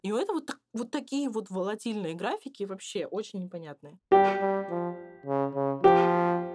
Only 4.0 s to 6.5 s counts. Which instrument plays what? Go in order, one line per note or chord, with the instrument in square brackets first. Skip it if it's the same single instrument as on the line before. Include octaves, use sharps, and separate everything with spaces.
[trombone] G3 [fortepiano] G4
[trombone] G3
F3
C#3
C#3
[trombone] F3 [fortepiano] G4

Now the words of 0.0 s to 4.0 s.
И это вот, так- вот такие вот волатильные графики вообще очень непонятные.